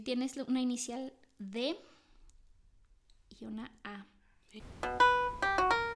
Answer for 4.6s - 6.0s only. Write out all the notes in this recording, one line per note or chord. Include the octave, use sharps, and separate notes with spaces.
B2
B4
G4
F#4
A#4